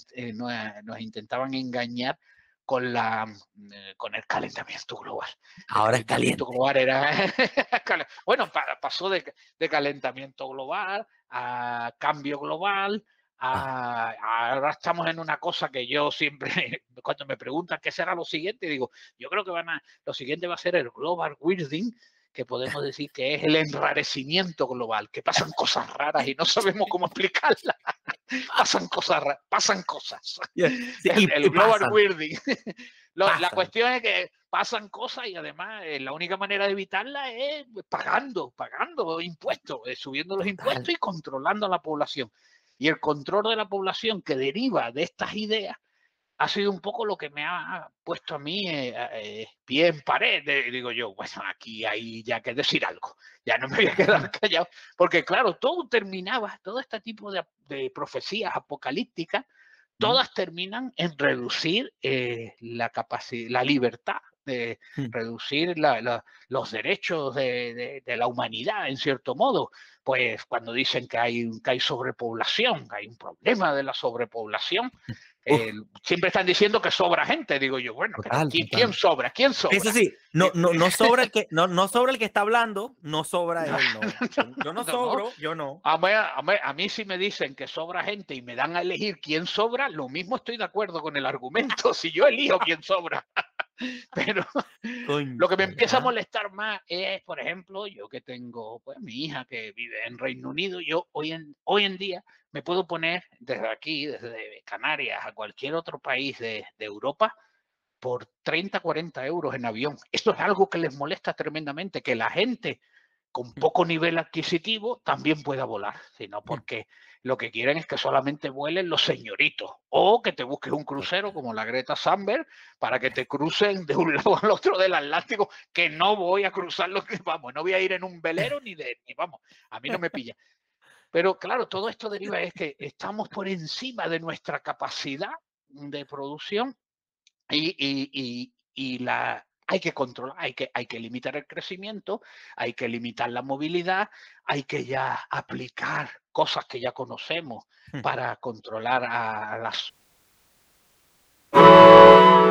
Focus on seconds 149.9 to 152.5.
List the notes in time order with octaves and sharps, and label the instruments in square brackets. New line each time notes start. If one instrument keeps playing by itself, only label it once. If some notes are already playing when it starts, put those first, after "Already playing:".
[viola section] E3 F#3 A4 [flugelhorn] C#5 [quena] B5